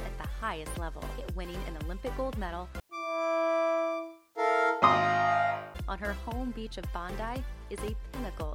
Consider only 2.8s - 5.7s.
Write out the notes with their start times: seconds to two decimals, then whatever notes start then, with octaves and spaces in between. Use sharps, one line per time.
2.92 E4 D6
4.37 E4 A4 A#4 F5
4.82 G#1 F5 A#5 C6 D#6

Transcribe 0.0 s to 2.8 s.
at the highest level. Winning an Olympic gold medal